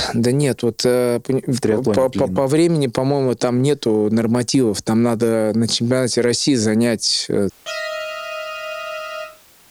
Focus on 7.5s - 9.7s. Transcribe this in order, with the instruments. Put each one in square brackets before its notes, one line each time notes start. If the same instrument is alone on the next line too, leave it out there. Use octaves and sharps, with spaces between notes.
[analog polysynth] D#5 E5 D#6 F6